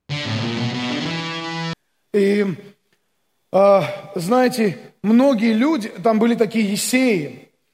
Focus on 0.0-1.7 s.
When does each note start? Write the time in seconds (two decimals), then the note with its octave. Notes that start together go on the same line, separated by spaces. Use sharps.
0.10 D3
0.25 A2
0.35 B2
0.42 A#2
0.58 B2
0.74 B2
0.90 D3
1.01 D#3
1.05 E3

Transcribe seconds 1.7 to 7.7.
И э, знаете, многие люди, там были такие есеи.